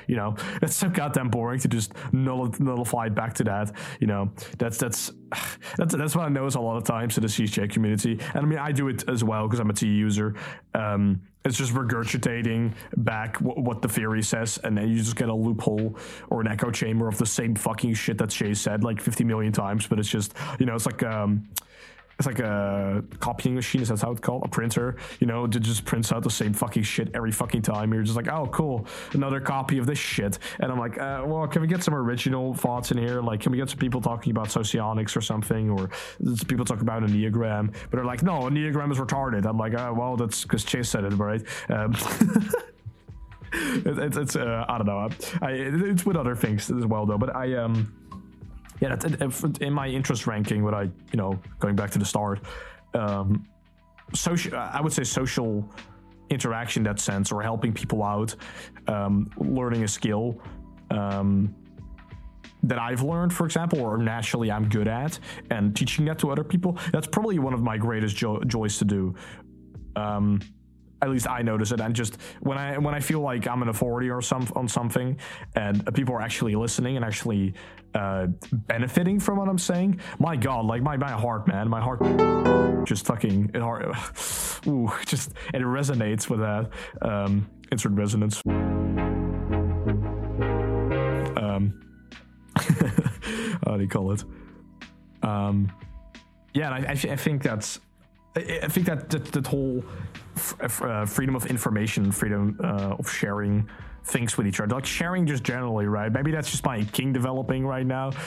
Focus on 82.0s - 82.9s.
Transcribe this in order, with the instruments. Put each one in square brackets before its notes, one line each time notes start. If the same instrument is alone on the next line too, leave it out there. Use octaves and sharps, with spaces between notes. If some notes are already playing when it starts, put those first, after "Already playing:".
Already playing: [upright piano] E2 B2 G3
[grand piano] A4
[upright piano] E2 B2 G3 [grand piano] B4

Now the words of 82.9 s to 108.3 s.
just fucking it heart, ooh, just it resonates with that. Um, insert resonance. Um, how do you call it? Um, yeah, I, I, I think that's I think that that, that whole f- uh, freedom of information, freedom uh, of sharing things with each other, like sharing just generally, right? Maybe that's just my king developing right now,